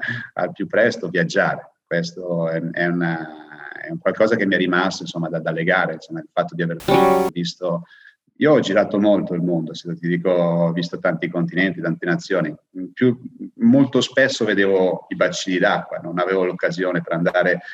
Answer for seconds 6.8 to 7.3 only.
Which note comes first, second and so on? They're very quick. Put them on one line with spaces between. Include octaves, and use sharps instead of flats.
G3 C#4 F#3